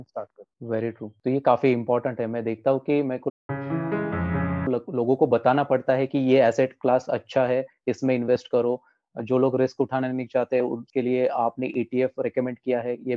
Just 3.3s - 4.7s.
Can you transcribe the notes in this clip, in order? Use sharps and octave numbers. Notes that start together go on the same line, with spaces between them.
C#3
E3
G#3
F2
C#3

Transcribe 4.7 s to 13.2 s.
लोगों को बताना पड़ता है कि ये एसेट क्लास अच्छा है इसमें इन्वेस्ट करो। जो लोग रिस्क उठाना नहीं चाहते उनके लिए आपने ईटीएफ e रिकमेंड किया है ये